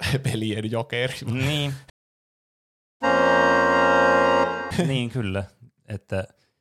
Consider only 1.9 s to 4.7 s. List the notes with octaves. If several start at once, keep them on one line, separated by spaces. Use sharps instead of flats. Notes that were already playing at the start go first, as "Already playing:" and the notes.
F2 A#3 C#4 C5 A#5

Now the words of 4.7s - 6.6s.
niin, kyllä. Että